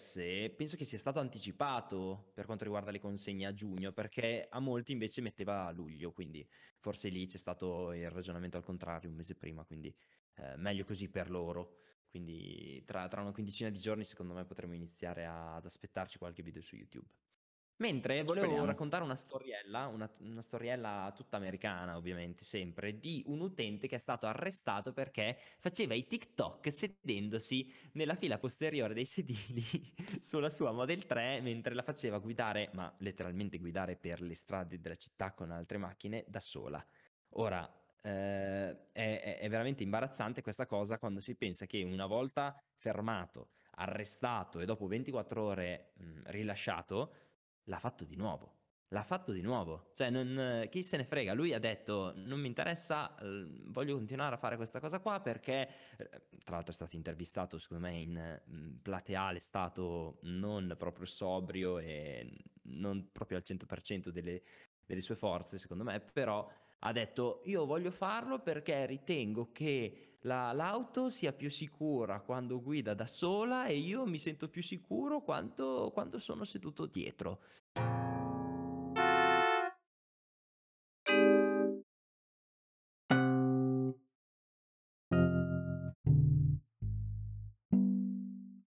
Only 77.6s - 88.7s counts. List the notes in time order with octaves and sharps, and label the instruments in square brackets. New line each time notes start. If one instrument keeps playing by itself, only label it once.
[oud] F2 A#2 C#3
[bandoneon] F4 F#4 [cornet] A4
[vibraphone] G#3 C4 D#4 G4 G#4 D5
[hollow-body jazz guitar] C3 F#5
[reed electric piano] F2 C3 F3 D#5 F6
[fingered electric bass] F1 B2 D3 C4
G#1
G3 B3